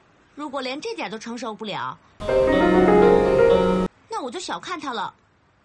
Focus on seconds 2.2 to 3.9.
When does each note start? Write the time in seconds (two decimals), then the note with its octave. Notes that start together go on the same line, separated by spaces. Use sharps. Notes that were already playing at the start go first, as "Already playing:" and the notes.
Already playing: G#3
2.28 C3 C5
2.47 D#4
2.52 F#3
2.61 F4
2.74 C#2 F#4
2.88 G#4
3.02 C4 A#4
3.25 C3
3.38 A#4
3.50 F#3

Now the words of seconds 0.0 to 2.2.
如果连这点都承受不了，